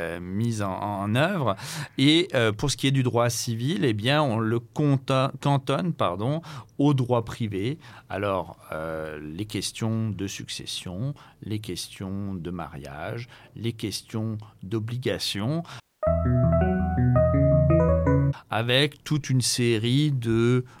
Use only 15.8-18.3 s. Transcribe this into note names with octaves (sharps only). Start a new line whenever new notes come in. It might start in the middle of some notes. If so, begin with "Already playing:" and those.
D#5
E2 E5
B2
E2
E5
F#3 F#5
E2
B2
E2 D#5
C#3
E2
E3 D#5
B4
E2 C#5
C#3 B4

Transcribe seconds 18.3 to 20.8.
avec toute une série de